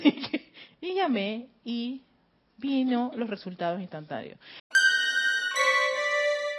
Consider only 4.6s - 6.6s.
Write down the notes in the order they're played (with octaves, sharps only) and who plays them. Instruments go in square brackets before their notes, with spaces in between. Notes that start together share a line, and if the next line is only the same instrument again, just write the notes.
[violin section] F#6 A#6 [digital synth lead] G6
[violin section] C5 D5 C#6 [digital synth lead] B6
[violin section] D5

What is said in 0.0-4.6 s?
y llamé y vino los resultados instantáneos.